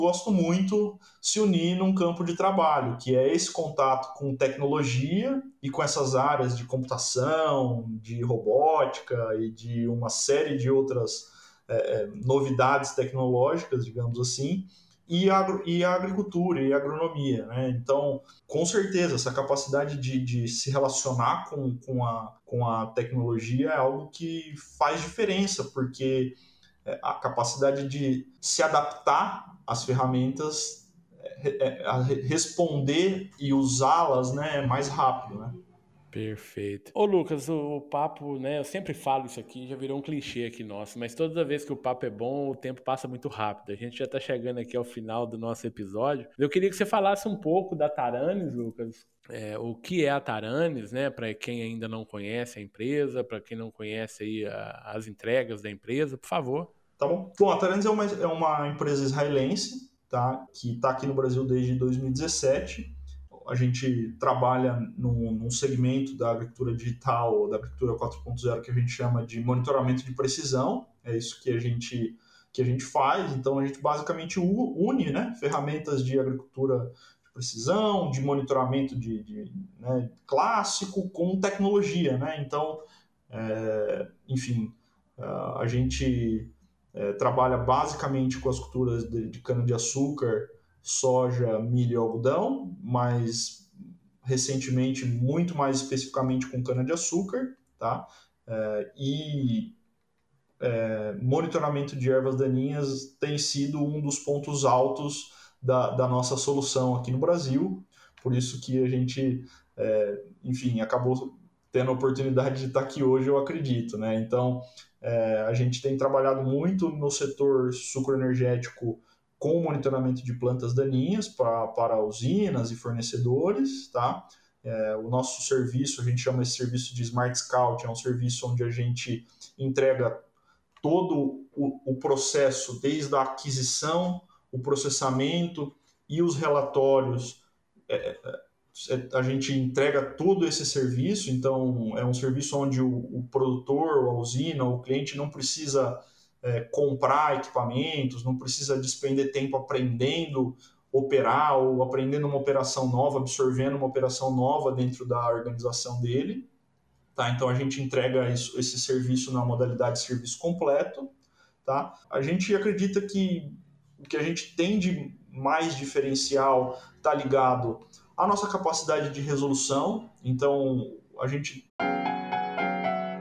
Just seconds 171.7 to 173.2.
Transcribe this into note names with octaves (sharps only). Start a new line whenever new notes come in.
E2 C#3 F#3 F5 G5
F#5 G#5
F#5 G#5
E2 C#3 F#3 F5 G5
E5 F#5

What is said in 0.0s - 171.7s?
gosto muito se unir num campo de trabalho, que é esse contato com tecnologia e com essas áreas de computação, de robótica e de uma série de outras é, novidades tecnológicas, digamos assim, e a, e a agricultura e a agronomia. Né? Então, com certeza, essa capacidade de, de se relacionar com, com, a, com a tecnologia é algo que faz diferença, porque é, a capacidade de se adaptar às ferramentas é, é responder e usá-las né, mais rápido. Né? Perfeito. Ô Lucas, o, o, papo, né? Eu sempre falo isso aqui, já virou um clichê aqui nosso, mas toda vez que o papo é bom, o tempo passa muito rápido. A gente já tá chegando aqui ao final do nosso episódio. Eu queria que você falasse um pouco da Taranis, Lucas. É, o que é a Taranis, né? Para quem ainda não conhece a empresa, para quem não conhece aí a, as entregas da empresa, por favor. Tá bom. Bom, a Taranis é uma, é uma empresa israelense, tá? Que está aqui no Brasil desde 2017 a gente trabalha num, num, segmento da agricultura digital, da agricultura 4.0, que a gente chama de monitoramento de precisão. É isso que a gente, que a gente faz. Então, a gente basicamente une né, ferramentas de agricultura de precisão, de monitoramento de, de né, clássico com tecnologia. Né? Então, é, enfim, a gente é, trabalha basicamente com as culturas de, de cana-de-açúcar, soja, milho e algodão, mas recentemente muito mais especificamente com cana-de-açúcar, tá? É, e é, monitoramento de ervas daninhas tem sido um dos pontos altos da, da nossa solução aqui no Brasil, por isso que a gente, é, enfim, acabou tendo a oportunidade de estar aqui hoje, eu acredito, né? Então, é, a gente tem trabalhado muito no setor sucroenergético com o monitoramento de plantas daninhas para, usinas e fornecedores, tá? É, o nosso serviço, a gente chama esse serviço de Smart Scout, é um serviço onde a gente entrega todo o, o processo, desde a aquisição, o processamento e os relatórios. É, é, a gente entrega todo esse serviço, então é um serviço onde o, o produtor, a usina, o cliente não precisa é, comprar equipamentos, não precisa despender tempo aprendendo operar ou aprendendo uma operação nova, absorvendo uma operação nova dentro da organização dele. Tá? Então a gente entrega isso, esse serviço na modalidade de serviço completo. Tá? A gente acredita que o que a gente tem de mais diferencial está ligado à nossa capacidade de resolução. Então a gente,